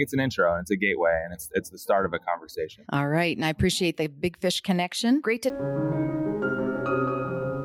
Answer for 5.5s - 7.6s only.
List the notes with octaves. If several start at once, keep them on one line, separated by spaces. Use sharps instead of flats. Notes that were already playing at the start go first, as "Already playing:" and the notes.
Already playing: C#4
C#3
D#3
D#4
D#4
G#3
C3 F6
C3
C#4
D#6
C3
C4 D#6
F2
C#3